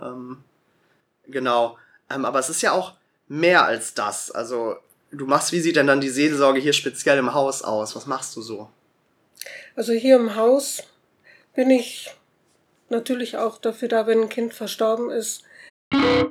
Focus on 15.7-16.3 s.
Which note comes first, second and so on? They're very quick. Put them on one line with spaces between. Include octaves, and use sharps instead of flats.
C#4 D#4 B4